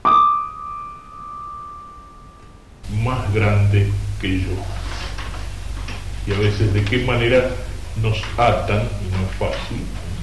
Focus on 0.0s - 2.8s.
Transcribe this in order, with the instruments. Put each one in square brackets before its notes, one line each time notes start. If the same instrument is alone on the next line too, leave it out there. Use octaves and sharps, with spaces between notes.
[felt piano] D6 D#6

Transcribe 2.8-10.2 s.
más grande que yo. Y a veces de qué manera nos atan, y no es fácil,